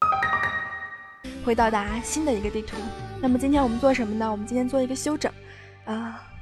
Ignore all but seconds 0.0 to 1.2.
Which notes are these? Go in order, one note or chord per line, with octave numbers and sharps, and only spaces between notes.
D#6
G5
A#6
D6
A#6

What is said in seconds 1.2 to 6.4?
会到达新的一个地图。那么今天我们做什么呢？我们今天做一个休整，啊，